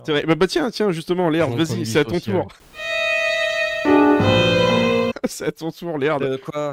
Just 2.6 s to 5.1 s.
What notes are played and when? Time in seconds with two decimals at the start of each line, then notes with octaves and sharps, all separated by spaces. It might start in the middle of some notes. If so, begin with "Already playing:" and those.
2.76 D#5 E5
3.85 D4 F#4 G#4
4.19 A#1 B4 C5
4.70 A#3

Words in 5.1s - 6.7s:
c'est à ton tour, Léard. Euh, quoi?